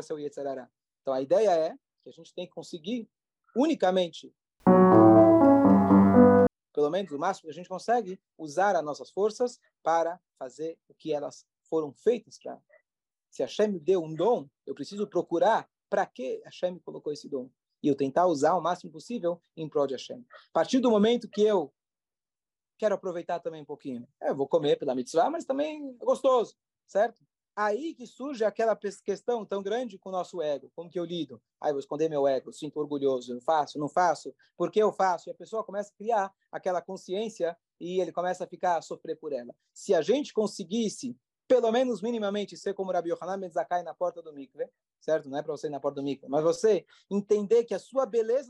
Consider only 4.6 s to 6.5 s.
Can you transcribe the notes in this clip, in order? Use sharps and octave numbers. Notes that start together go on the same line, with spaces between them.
F#3
A2
E4
C#4
G2
G2
B3